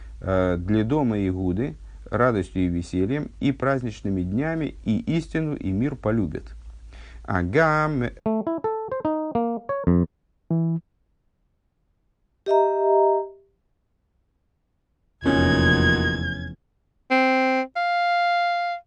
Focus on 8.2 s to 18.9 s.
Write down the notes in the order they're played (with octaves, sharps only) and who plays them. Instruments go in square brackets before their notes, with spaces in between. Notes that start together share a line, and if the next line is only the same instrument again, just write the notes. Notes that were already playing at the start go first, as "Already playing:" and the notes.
[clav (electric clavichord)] A3
E4
A4
C5
D#4
A#3
C#5
F2
[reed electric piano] E3
[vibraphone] G4 D#5 E5 A#5
[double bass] F1 E2 [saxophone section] A#2 D#4 F#4 [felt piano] C#4 [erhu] G#6
[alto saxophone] C4
F5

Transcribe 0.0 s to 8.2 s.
э, для дома Игуды радостью и весельем, и праздничными днями, и истину, и мир полюбит. הגם